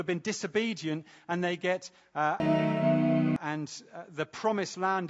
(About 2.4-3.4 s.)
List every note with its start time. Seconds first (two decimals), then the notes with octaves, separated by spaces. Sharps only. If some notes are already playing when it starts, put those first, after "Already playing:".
Already playing: D#3 F#3 A3 D#4 E5
2.78 D#3 F#3 B3